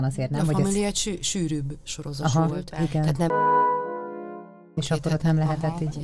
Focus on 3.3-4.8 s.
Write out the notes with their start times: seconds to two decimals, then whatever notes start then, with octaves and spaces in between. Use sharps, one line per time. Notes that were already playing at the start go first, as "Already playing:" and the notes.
Already playing: D#3 G#3 B3 B4
3.80 F3 G#3 D4 F4